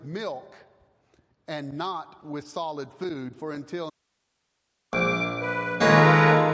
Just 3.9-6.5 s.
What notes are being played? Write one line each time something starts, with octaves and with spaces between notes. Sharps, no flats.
A#1 D6
B4
D#3 G#3 A#3 C#4 F4 A4 B4 A#5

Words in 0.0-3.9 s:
milk and not with solid food, for until